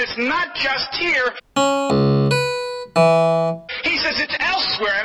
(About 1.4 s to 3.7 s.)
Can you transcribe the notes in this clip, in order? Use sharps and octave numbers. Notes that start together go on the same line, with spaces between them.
C#4
C#2
B4
E3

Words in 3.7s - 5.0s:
He says it's elsewhere. I